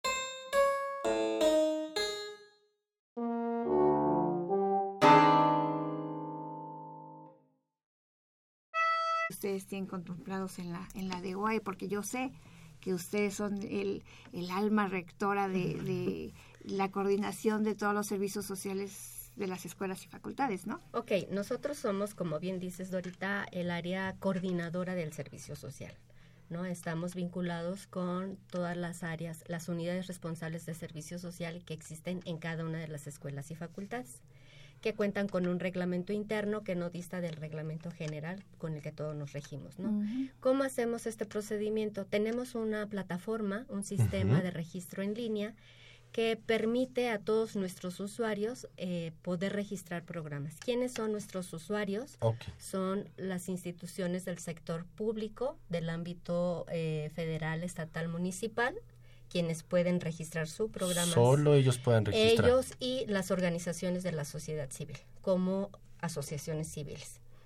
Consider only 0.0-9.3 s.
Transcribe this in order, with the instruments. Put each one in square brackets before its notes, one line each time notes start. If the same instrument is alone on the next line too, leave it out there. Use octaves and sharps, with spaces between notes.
[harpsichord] C5
C#5
A2
D#4
G#4
[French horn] A#3
[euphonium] D2 [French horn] F#4
[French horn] F3
[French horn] G3 [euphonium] G4
[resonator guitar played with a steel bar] D#3 G#3 C4 D4 G#4 B4
[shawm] E5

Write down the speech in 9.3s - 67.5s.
ustedes tienen contemplados en la, en la DOAE, porque yo sé que ustedes son el, el alma rectora de, de la coordinación de todos los servicios sociales de las escuelas y facultades, ¿no? Ok, nosotros somos, como bien dices, Dorita, el área coordinadora del servicio social. ¿no? Estamos vinculados con todas las áreas, las unidades responsables de servicio social que existen en cada una de las escuelas y facultades, que cuentan con un reglamento interno que no dista del reglamento general con el que todos nos regimos, ¿no? ¿Cómo hacemos este procedimiento? Tenemos una plataforma, un sistema de registro en línea que permite a todos nuestros usuarios eh, poder registrar programas. ¿Quiénes son nuestros usuarios? Son las instituciones del sector público, del ámbito eh, federal, estatal, municipal, quienes pueden registrar su programa. Solo ellos pueden registrar. Ellos y las organizaciones de la sociedad civil, como asociaciones civiles